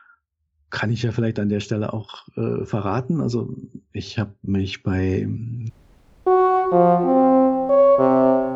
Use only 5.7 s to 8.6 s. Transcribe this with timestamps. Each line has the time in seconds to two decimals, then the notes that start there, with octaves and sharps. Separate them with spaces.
6.27 F#4
6.72 F3
7.04 C4
7.69 C#5
7.98 C3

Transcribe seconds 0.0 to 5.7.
kann ich ja vielleicht an der Stelle auch äh, verraten. Also ich habe mich bei,